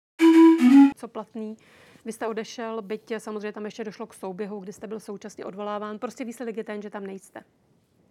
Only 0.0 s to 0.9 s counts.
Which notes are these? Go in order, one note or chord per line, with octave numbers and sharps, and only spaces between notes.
E4
E4
B3
C#4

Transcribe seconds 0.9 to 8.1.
co platný. Vy jste odešel, byť samozřejmě tam ještě došlo k souběhu, kdy jste byl současně odvoláván. Prostě výsledek je ten, že tam nejste.